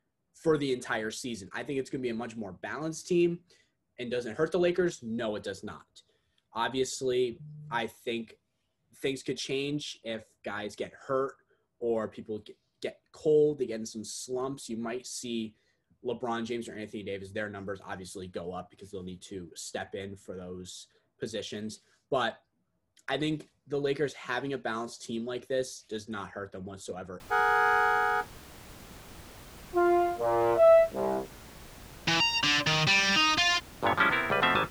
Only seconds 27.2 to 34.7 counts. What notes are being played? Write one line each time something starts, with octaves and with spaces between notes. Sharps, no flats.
G#4 A#4 F#5 G#5
F4
A#2
E5
C2
E3
A#5
D3
D#3
G3
D#4
F4
G1 G2 A#2 D3 B3 C#5
F3 G3 G#3 C#4 E4
C3 B3 C4 E4 A#4
C#2 G3 B4
B2 F3 A3 C4 E5 A#5
G#1 F#3 G3 G#5 A5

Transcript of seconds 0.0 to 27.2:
for the entire season. I think it's going to be a much more balanced team. And does it hurt the Lakers? No, it does not. Obviously, I think things could change if guys get hurt or people get, get cold, they get in some slumps. You might see LeBron James or Anthony Davis, their numbers obviously go up because they'll need to step in for those positions. But I think the Lakers having a balanced team like this does not hurt them whatsoever